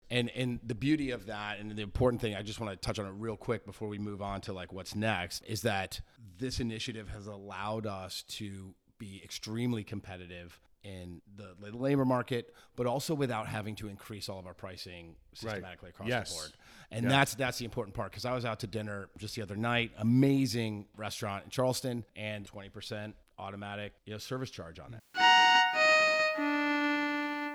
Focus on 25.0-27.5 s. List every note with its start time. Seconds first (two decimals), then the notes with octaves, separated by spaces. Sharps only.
25.17 F#5 A#5
25.76 D#5
26.38 D4